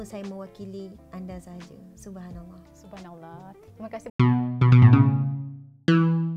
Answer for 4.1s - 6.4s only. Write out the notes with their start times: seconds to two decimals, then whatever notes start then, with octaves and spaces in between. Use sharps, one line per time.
4.19 B2
4.61 B2
4.72 B2
4.82 A2
4.93 C#3
5.88 E3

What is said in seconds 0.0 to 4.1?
saya mewakili anda sahaja. Subhanallah. Subhanallah. Terima kasih